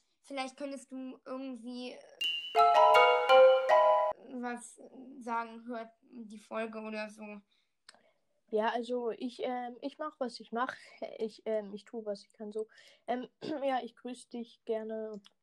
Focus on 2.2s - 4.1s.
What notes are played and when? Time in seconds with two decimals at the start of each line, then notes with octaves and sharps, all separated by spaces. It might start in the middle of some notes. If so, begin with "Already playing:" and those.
2.21 F7 F#7
2.55 A4 F5 G#5 E6
2.74 D#5 G#5 A#5 B5
2.94 B4 D#6 F6 C#7 F7
3.29 C5 G5 C6 F6 F#7
3.69 D#5 E5 F#5 G#5 B5